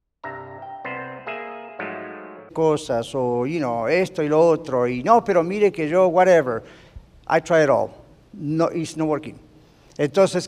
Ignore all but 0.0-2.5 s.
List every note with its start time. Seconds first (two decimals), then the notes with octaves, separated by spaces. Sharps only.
0.24 C2 G2 E5 A#5
0.62 G5
0.85 C2 B3 C4 B4 C5
1.27 A#3 G#4 E5
1.79 G#2 F3 F#3 G#3 A3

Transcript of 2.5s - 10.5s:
cosas, o, you know, esto y lo otro, y no, pero mire que yo, whatever, I try it all. No, it's not working. Entonces,